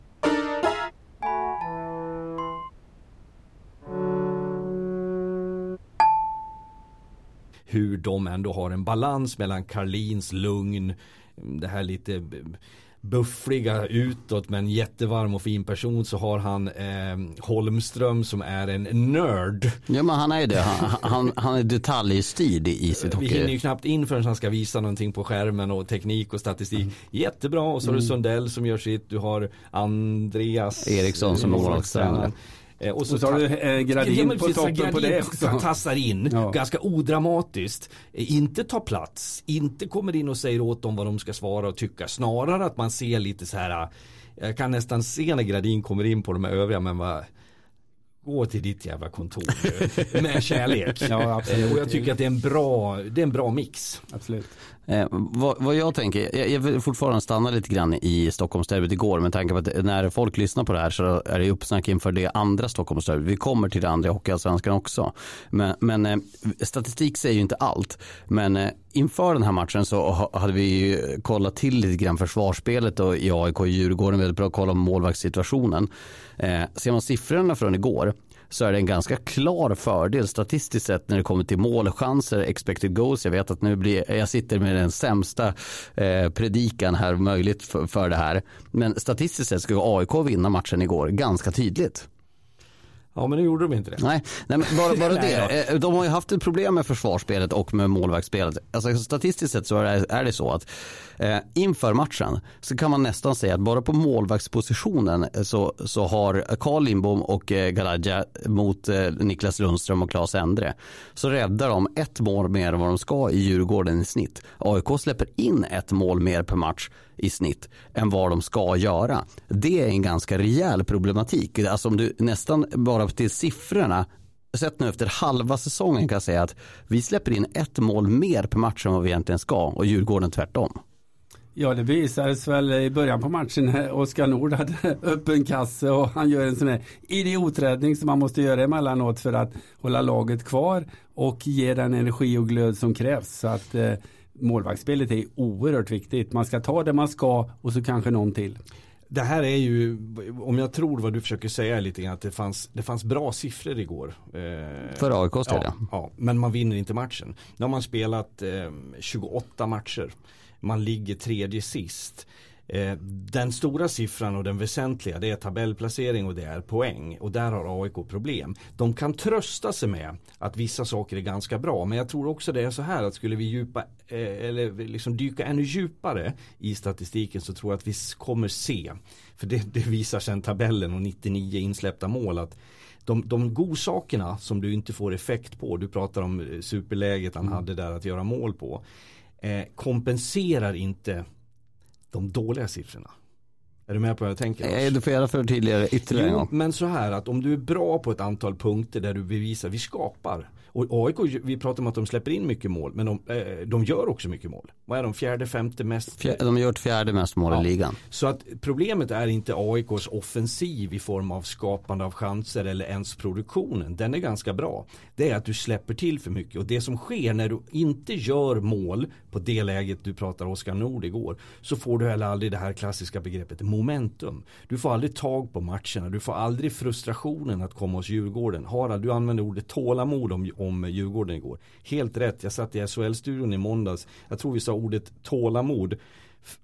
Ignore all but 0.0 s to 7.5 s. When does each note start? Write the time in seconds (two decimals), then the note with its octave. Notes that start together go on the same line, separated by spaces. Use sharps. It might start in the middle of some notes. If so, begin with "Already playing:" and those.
0.23 D4 D#4 A4 A#4 D5
0.63 F4 G#4 E5 A#5
1.22 A3 F#4 G#5 B5
1.61 E3 A5
2.38 C6
3.84 D3 F#3
4.62 F#3
6.00 A5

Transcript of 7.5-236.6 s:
Hur de ändå har en balans mellan Karlins lugn, det här lite buffliga utåt men jättevarm och fin person så har han eh, Holmström som är en nörd. Ja men han är det, han, han, han är detaljstyrd i sitt hockey. Vi hinner ju knappt in förrän han ska visa någonting på skärmen och teknik och statistik. Mm. Jättebra och så har du mm. Sundell som gör sitt, du har Andreas Eriksson som målvaktstränare. Eh, och så, och så har du eh, Gradin ja, på toppen gradin på det också. tassar in, ja. ganska odramatiskt. Eh, inte tar plats, inte kommer in och säger åt dem vad de ska svara och tycka. Snarare att man ser lite så här, eh, jag kan nästan se när Gradin kommer in på de här övriga, men vad Gå till ditt jävla kontor med kärlek. Ja, absolut. Och jag tycker att det är en bra, det är en bra mix. Absolut. Eh, vad, vad, jag tänker, jag, jag vill fortfarande stanna lite grann i Stockholmsderbyt igår med tanke på att när folk lyssnar på det här så är det uppsnack inför det andra Stockholmsderbyt. Vi kommer till det andra Hockeyallsvenskan också. Men, men eh, statistik säger ju inte allt. Men eh, inför den här matchen så hade vi kollat till lite grann försvarsspelet och i AIK och Djurgården väldigt bra koll på målvaktssituationen. Eh, ser man siffrorna från igår så är det en ganska klar fördel statistiskt sett när det kommer till målchanser, expected goals. Jag vet att nu blir, jag sitter med den sämsta eh, predikan här möjligt för, för det här. Men statistiskt sett skulle AIK vinna matchen igår ganska tydligt. Ja men nu gjorde de inte det. Nej, nej bara, bara det. Eh, De har ju haft ett problem med försvarsspelet och med målvaktsspelet. Alltså, statistiskt sett så är det, är det så att eh, inför matchen så kan man nästan säga att bara på målvaktspositionen eh, så, så har Carl Lindbom och eh, Galadja mot eh, Niklas Lundström och Claes Endre så räddar de ett mål mer än vad de ska i Djurgården i snitt. AIK släpper in ett mål mer per match i snitt än vad de ska göra. Det är en ganska rejäl problematik. Alltså om du nästan bara till siffrorna sett nu efter halva säsongen kan jag säga att vi släpper in ett mål mer per match än vad vi egentligen ska och Djurgården tvärtom. Ja det visades väl i början på matchen när Oskar Nord hade öppen kasse och han gör en sån här idioträddning som man måste göra emellanåt för att hålla laget kvar och ge den energi och glöd som krävs. Så att eh, målvaktsspelet är oerhört viktigt. Man ska ta det man ska och så kanske någon till. Det här är ju, om jag tror vad du försöker säga lite grann, att det fanns, det fanns bra siffror igår. Eh, För del, ja, ja, men man vinner inte matchen. Nu har man spelat eh, 28 matcher. Man ligger tredje sist. Eh, den stora siffran och den väsentliga det är tabellplacering och det är poäng. Och där har AIK problem. De kan trösta sig med att vissa saker är ganska bra. Men jag tror också det är så här att skulle vi djupa, eh, eller liksom dyka ännu djupare i statistiken så tror jag att vi kommer se. För det, det visar sen tabellen och 99 insläppta mål att de, de godsakerna som du inte får effekt på, du pratar om eh, superläget han hade där att göra mål på, eh, kompenserar inte de dåliga siffrorna. Är du med på vad jag tänker? Eh, Du får gärna förtydliga ytterligare Jo, men så här att om du är bra på ett antal punkter där du bevisar, vi skapar. Och AIK, vi pratar om att de släpper in mycket mål, men de, eh, de gör också mycket mål. Vad är de, fjärde, femte mest? Fjär- De har gjort fjärde mest mål Ja. i ligan. Så att problemet är inte AIKs offensiv i form av skapande av chanser eller ens produktionen. Den är ganska bra. Det är att du släpper till för mycket och det som sker när du inte gör mål på det läget du pratar Oskar Nord igår så får du heller aldrig det här klassiska begreppet momentum. Du får aldrig tag på matcherna, du får aldrig frustrationen att komma hos Djurgården. Harald, du använde ordet tålamod om, om Djurgården igår. Helt rätt, jag satt i SHL-studion i måndags. Jag tror vi sa ordet tålamod